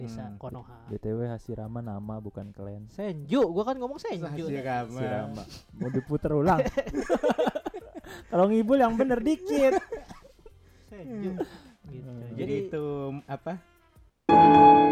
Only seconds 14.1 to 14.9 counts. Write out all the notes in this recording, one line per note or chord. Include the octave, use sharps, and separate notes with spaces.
E3 A3 D4 G#5
G#5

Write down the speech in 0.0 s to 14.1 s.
desa Konoha. BTW Hashirama nama bukan klan Senju, gua kan ngomong Senju. Hashirama. Hashirama mau diputer ulang kalau ngibul yang bener dikit Senju. Gitu. Hmm. Jadi itu apa?